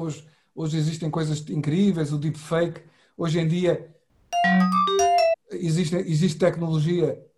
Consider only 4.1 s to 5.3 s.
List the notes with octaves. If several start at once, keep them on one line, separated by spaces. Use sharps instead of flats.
F5
F#3
D#6
D6
G4
F5
E5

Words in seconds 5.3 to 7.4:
existe, existe tecnologia